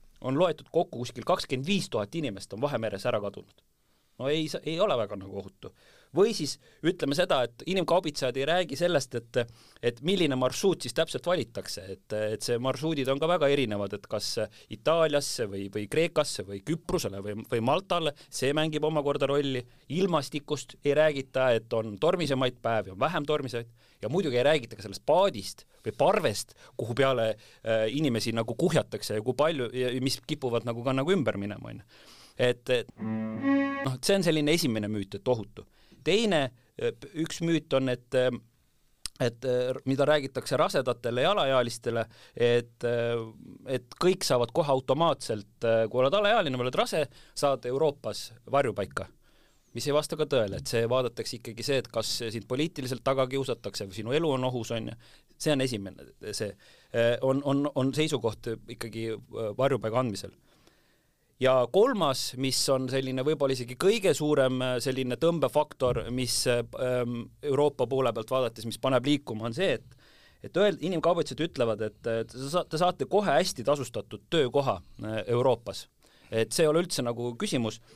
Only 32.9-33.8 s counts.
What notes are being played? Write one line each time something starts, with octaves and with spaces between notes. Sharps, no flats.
A2
C#4